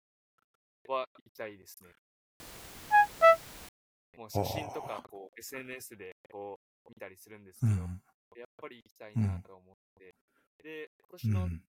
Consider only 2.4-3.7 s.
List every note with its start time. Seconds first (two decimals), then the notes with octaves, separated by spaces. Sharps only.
2.92 G#5
3.22 E5